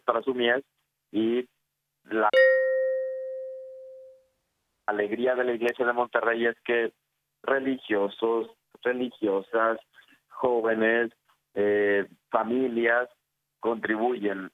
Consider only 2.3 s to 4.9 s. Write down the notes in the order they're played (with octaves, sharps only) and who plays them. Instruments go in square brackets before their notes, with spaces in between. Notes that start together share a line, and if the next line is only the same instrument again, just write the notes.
[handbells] C5 A#6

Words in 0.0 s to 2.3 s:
para su mies y la